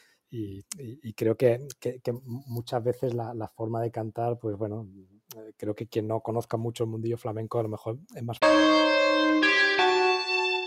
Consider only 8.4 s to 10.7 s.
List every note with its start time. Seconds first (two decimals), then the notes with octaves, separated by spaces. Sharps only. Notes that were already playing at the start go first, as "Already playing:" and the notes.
8.42 D#4 C5 C#5
9.43 G4 G#6
9.79 F#4 A5